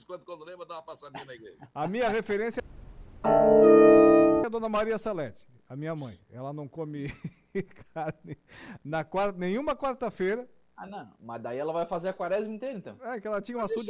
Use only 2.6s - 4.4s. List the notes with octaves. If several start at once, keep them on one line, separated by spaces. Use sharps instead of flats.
D3 D#3 A3
E4 D#5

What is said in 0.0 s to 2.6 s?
em quando, quando lembra, dá uma passadinha na igreja. A minha referência